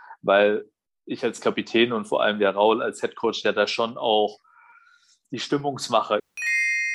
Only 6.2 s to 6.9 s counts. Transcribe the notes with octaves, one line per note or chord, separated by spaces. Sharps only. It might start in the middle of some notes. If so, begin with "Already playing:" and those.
A#6 C7 D#7